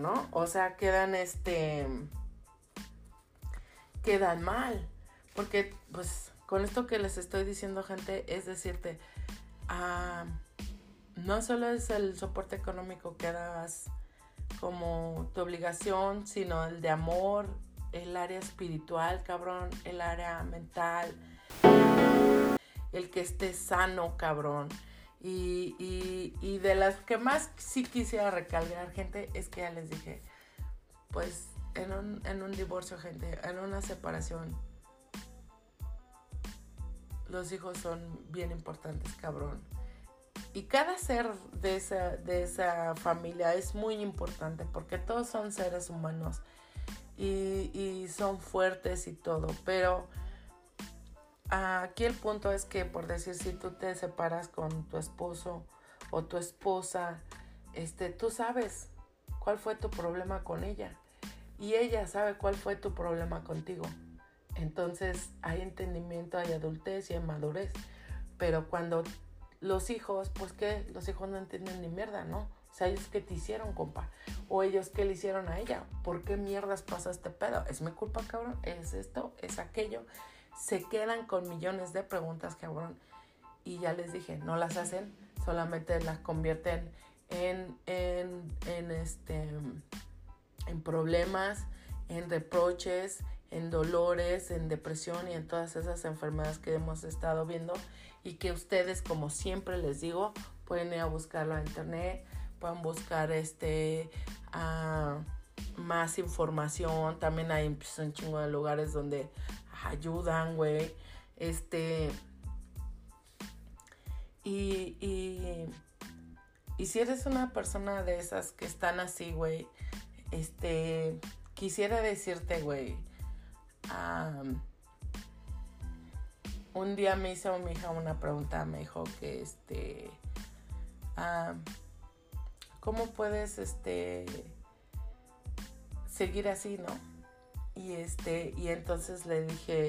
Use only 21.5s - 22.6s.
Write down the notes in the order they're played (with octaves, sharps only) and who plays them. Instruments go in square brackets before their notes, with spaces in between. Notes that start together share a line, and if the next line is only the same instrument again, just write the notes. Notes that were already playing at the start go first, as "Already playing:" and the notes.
[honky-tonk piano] C#3 F3 G#3 C#4 F#4 [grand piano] A3 B3
[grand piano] B3 C#4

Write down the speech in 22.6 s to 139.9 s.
el que esté sano, cabrón. Y, de las que más sí quisiera recalcar, gente, es que ya les dije, pues en un, en un divorcio, gente, en una separación, los hijos son bien importantes, cabrón. Y cada ser de esa, de esa familia es muy importante porque todos son seres humanos y son fuertes y todo, pero aquí el punto es que, por decir, si tú te separas con tu esposo o tu esposa, este, tú sabes cuál fue tu problema con ella y ella sabe cuál fue tu problema contigo. Entonces hay entendimiento, hay adultez y hay madurez. Pero cuando los hijos, pues que los hijos no entienden ni mierda, ¿no? O sea, ellos que te hicieron, compa. O ellos que le hicieron a ella. ¿Por qué mierdas pasa este pedo? ¿Es mi culpa, cabrón? ¿Es esto? ¿Es aquello? Se quedan con millones de preguntas, cabrón. Y ya les dije, no las hacen, solamente las convierten en, en, en, este, en problemas, en reproches, en dolores, en depresión y en todas esas enfermedades que hemos estado viendo y que ustedes, como siempre les digo, pueden ir a buscarlo en internet, pueden buscar este más información, también hay pues, un chingo de lugares donde ayudan, güey. Este. Y, y, y si eres una persona de esas que están así, güey, este, quisiera decirte, güey, un día me hizo mi hija una pregunta, me dijo que, este, ¿cómo puedes, este, seguir así, no? Y este, y entonces le dije,